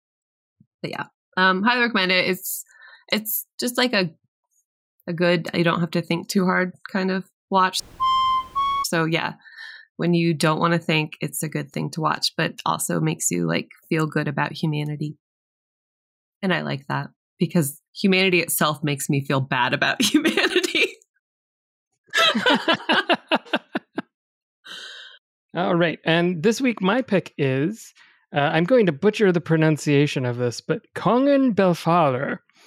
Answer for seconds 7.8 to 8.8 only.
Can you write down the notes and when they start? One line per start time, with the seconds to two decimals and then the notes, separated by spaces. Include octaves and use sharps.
8.00 C6
8.56 C#6